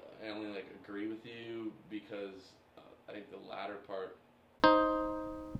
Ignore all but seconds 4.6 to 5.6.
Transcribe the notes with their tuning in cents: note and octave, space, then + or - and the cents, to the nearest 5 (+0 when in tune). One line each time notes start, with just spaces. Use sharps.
D#4 +10 C5 +0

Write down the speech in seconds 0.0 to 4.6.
I only like agree with you because uh, I think the latter part